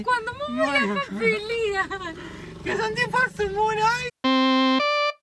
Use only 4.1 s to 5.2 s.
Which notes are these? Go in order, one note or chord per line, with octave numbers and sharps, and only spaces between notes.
C4
D5